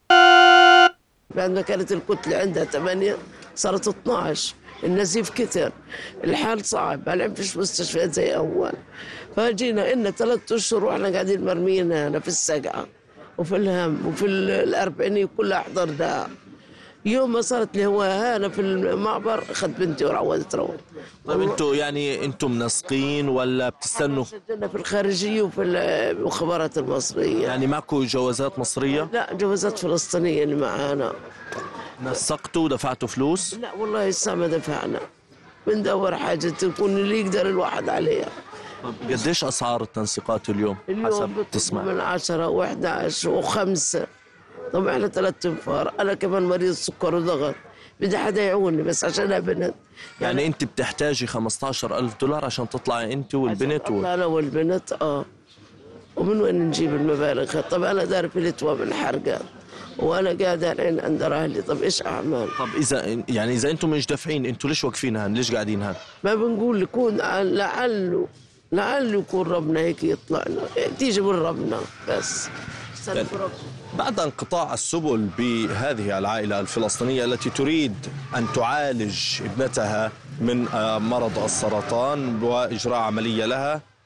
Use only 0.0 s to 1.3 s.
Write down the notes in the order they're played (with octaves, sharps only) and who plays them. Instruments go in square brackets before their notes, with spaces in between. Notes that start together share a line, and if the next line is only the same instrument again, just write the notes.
[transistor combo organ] F4 F#5